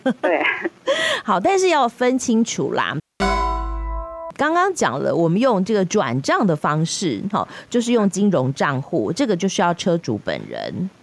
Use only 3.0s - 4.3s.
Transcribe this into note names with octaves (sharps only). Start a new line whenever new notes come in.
G#1 G3 C4 E4 F#5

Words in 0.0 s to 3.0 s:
对，好，但是要分清楚啦。